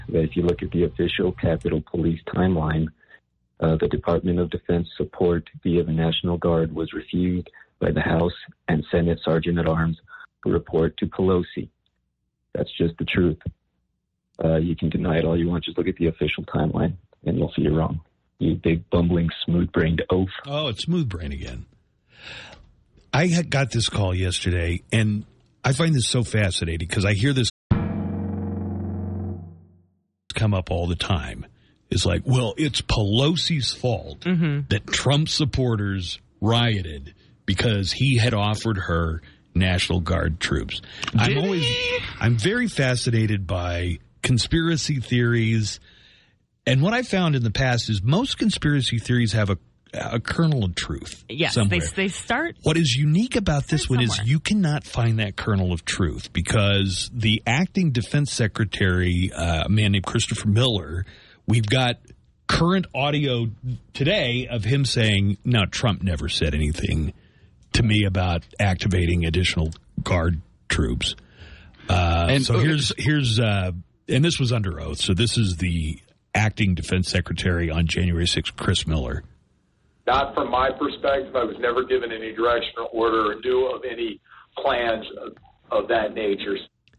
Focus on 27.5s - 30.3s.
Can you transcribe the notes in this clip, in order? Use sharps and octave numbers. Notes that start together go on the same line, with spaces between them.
F#2 E3 G#3 A#3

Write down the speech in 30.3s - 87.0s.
come up all the time. It's like, well, it's Pelosi's fault mm-hmm. that Trump supporters rioted because he had offered her National Guard troops. I'm always, I'm very fascinated by conspiracy theories. And what I found in the past is most conspiracy theories have a, a kernel of truth. Yes, somewhere. they, they start. What is unique about this one is you cannot find that kernel of truth because the acting defense secretary, uh, a man named Christopher Miller, we've got current audio today of him saying, "No, Trump never said anything to me about activating additional guard troops." Uh, And- so here's here's uh, and this was under oath. So this is the acting defense secretary on January 6th, Chris Miller. Not from my perspective. I was never given any direction or order or knew of any plans of, of that nature.